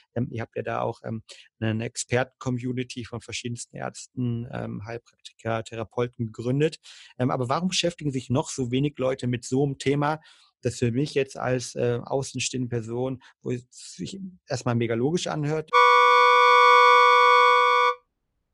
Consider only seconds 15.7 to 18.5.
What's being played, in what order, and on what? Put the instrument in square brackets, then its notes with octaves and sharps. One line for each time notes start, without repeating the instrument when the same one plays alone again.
[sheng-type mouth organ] B4 C#6 D6